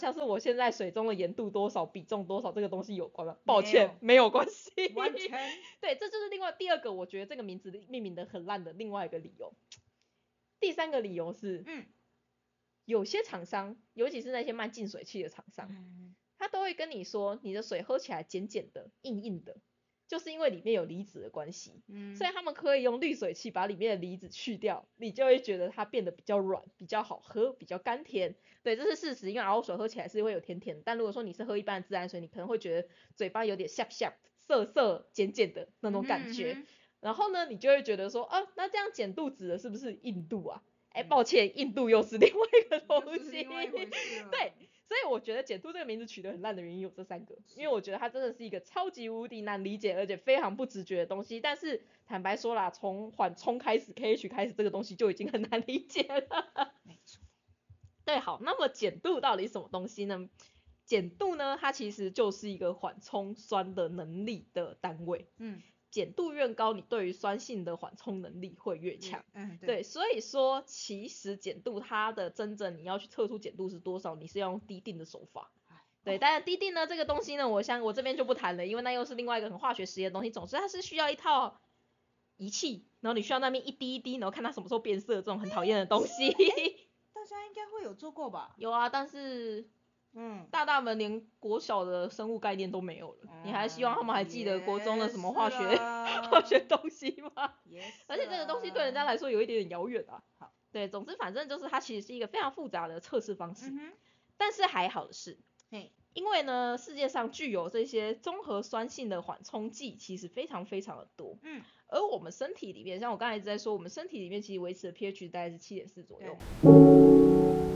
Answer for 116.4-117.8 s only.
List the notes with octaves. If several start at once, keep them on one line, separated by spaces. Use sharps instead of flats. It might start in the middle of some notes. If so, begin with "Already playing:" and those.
D#3 F#3 C#4 F#4 A4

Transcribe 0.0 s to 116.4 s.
像是我现在水中的盐度多少，比重多少，这个东西有关吗？抱歉，没有关系。完全，对，这就是另外第二个，我觉得这个名字命名的很烂的另外一个理由。第三个理由是，嗯有些厂商，尤其是那些卖净水器的厂商，嗯他都会跟你说，你的水喝起来碱碱的、硬硬的，就是因为里面有离子的关系，嗯，所以他们可以用滤水器把里面的离子去掉，你就会觉得它变得比较软、比较好喝、比较甘甜。对，这是事实，因为熬水喝起来是会有甜甜的，但如果说你是喝一般的自然水，你可能会觉得嘴巴有点涩涩、涩涩、碱碱的那种感觉。然后呢，你就会觉得说，啊，那这样碱肚子的是不是硬度啊？哎，嗯抱歉，印度又是另外一个东西。对，所以我觉得碱度这个名字取得很烂的原因有这三个，因为我觉得它真的是一个超级无敌难理解，而且非常不直觉的东西。但是坦白说啦，从缓冲开始，KH 开始，这个东西就已经很难理解了。没错，对，好，那么碱度到底什么东西呢？碱度呢，它其实就是一个缓冲酸的能力的单位。嗯，碱度越高，你对于酸性的缓冲能力会越强。嗯，对，所以说其实碱度它的真正你要去测出碱度是多少，你是要用滴定的手法。哎对，但是滴定呢这个东西呢，我相我这边就不谈了，因为那又是另外一个很化学实验的东西。总之它是需要一套仪器，然后你需要那边一滴一滴，然后看它什么时候变色，这种很讨厌的东西。大家应该会有做过吧？有啊，但是嗯，大大们连国小的生物概念都没有了，你还希望他们还记得国中的什么化学、化学东西吗？而且这个东西对人家来说有一点点遥远啊。好，对，总之反正就是它其实是一个非常复杂的测试方式，嗯哼，但是还好的是，嘿，因为呢世界上具有这些综合酸性的缓冲剂其实非常非常的多，嗯，而我们身体里面，像我刚才一直在说，我们身体里面其实维持的 pH 大概是七点四左右对。